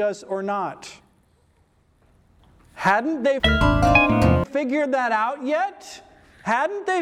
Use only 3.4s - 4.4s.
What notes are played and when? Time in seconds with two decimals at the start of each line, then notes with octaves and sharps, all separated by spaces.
3.44 D2 A3 E4 E5 F6 B6
3.61 D#1 G#1 D4 B5 C6
3.82 C4 D#4 D5 F5
3.95 G#5
4.09 A2 A#3 B3
4.22 E2 C3 F3